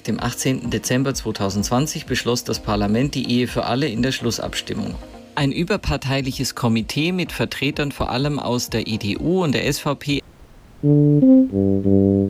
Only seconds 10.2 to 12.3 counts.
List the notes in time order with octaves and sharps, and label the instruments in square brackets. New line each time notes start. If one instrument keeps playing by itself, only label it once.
[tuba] D3
C4
G2
G2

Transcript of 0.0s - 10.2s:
dem 18. Dezember 2020, beschloss das Parlament die Ehe für alle in der Schlussabstimmung. Ein überparteiliches Komitee mit Vertretern vor allem aus der EDU und der SVP